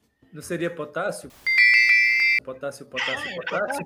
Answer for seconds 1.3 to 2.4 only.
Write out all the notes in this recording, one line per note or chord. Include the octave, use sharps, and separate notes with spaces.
C7
B6 D7
C7 E7
B6 D7
C7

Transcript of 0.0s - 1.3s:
Não seria potássio?